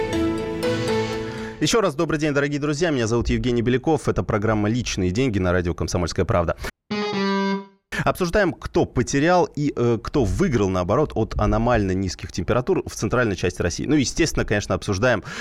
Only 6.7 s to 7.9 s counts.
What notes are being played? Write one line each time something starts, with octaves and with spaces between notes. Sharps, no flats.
G#3
G#4
G3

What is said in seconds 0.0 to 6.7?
Еще раз добрый день, дорогие друзья. Меня зовут Евгений Беляков. Это программа «Личные деньги» на радио «Комсомольская правда».